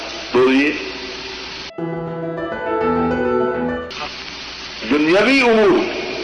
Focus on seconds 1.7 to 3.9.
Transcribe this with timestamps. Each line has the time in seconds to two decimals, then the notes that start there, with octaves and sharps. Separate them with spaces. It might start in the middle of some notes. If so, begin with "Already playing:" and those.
Already playing: E5
1.78 E3
1.93 E3
2.07 E3
2.22 E4
2.37 E4 D5
2.51 A3 B4
2.66 E4 A4
2.81 E2 A4
2.95 E2 G4
3.10 B2 B4
3.25 B2 A4
3.40 A3
3.48 B4
3.54 E2
3.68 D5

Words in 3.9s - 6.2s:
دنیاوی امور۔